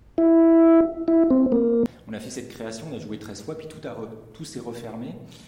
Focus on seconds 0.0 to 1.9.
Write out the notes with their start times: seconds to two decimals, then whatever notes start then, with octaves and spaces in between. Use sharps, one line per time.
0.18 E4
1.08 E4
1.30 C4
1.52 A#3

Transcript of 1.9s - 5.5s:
On a fait cette création, on a joué 13 fois, puis tout, tout s'est refermé.